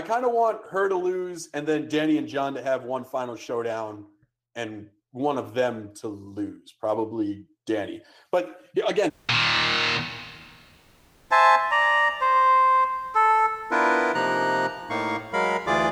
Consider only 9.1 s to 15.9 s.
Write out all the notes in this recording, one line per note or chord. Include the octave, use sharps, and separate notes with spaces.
A#2 D#3
C5 E5 G#5 A5
D5 A#5
C5
A4
B3 D4 E4 F4 A#4 B4
C3 F3 A#3 D#4 A#5 F#6
A2 A#3 D#4 F5 C#6
F#3 G#3 A#4 F5 B5
D2 E3 F4 G#4 D5 D6